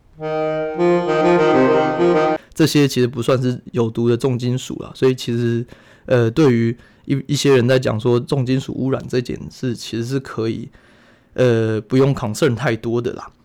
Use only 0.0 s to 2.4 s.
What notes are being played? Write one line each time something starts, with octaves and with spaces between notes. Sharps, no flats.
D#3
F3
D#3
F3
D#3
C3
D#3
F3
D#3